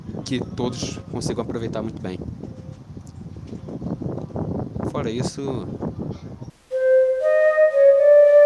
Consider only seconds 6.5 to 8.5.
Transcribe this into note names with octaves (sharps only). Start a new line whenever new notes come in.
C5
D#5
C#5
D5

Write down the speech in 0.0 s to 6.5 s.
que todos consigam aproveitar muito bem. Fora isso,